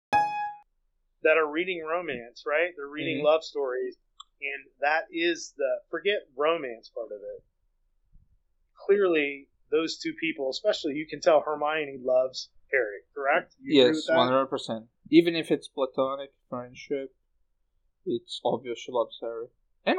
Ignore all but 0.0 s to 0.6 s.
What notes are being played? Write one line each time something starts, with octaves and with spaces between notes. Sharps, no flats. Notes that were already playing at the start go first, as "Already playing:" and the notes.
G#5